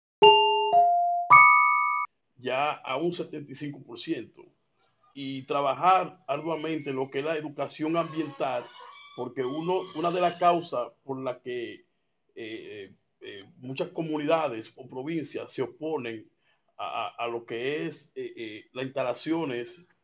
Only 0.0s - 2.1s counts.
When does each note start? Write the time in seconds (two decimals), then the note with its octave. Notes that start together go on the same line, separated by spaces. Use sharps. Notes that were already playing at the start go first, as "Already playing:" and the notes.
0.22 G#4 A5 F7
0.73 F5
1.30 B5 D6 D#6 C#7